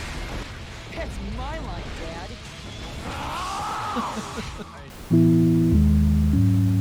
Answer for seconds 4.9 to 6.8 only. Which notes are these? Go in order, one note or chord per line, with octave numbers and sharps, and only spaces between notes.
A2 E3 B3 E4
D#2 D#3 G#3
G#2 F#3 C#4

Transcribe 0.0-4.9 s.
That's my line, Dad.